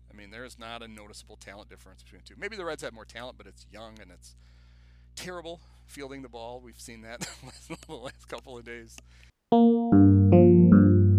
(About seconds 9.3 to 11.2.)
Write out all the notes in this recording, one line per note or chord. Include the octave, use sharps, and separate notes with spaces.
A#3
G2
F3
G2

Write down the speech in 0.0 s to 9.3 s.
I mean, there is not a noticeable talent difference between the two. Maybe the Reds have more talent, but it's young and it's terrible fielding the ball. We've seen that the last couple of days.